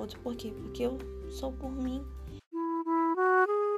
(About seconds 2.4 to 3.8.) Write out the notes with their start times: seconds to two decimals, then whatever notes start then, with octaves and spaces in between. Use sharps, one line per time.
2.53 E4
2.85 E4
3.16 F#4
3.47 G#4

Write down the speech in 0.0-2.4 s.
outro. Por quê? Porque eu sou por mim.